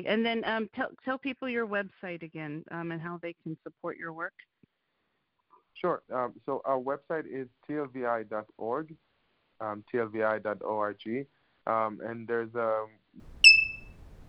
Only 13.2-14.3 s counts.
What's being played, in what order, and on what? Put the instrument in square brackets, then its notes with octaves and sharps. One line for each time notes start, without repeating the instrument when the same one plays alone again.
[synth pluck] E7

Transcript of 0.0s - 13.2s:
and then um, tell tell people your website again um, and how they can support your work. Sure. Um, so our website is tlvi.org, um, tlvi.org, um, and there's a